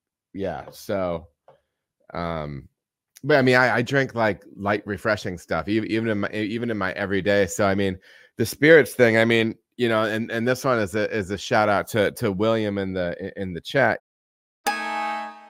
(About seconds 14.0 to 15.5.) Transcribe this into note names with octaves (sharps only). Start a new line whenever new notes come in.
A3 D#4 G#5